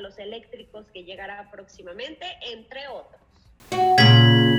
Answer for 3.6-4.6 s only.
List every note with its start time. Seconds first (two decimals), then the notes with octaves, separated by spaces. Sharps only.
3.72 F#4
3.98 A#2 C#3 G#6 B6 F#7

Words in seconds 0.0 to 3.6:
los eléctricos que llegará próximamente, entre otros.